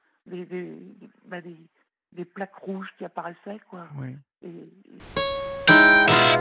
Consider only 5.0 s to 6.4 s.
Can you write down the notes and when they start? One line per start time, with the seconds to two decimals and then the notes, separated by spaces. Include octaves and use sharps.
5.16 C#5
5.68 G#3 D#4 E4 G5
6.08 B2 B3 D#4 F4 E5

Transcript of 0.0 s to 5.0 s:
des, des, bah, des, des, plaques rouges qui apparaissaient. Quoi. Oui. Et,